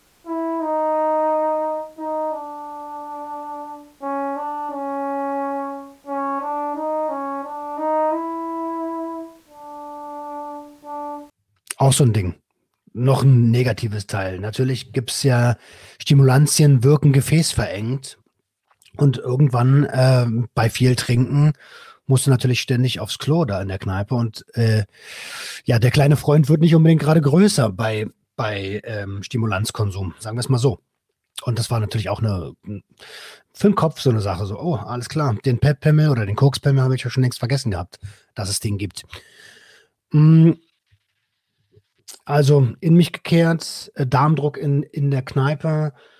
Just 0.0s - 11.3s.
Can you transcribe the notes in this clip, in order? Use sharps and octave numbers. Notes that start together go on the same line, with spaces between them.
E4
D#4
D#4
D4
C#4
D4
C#4
C#4
D4
D#4
C#4
D4
D#4
E4
D4
D4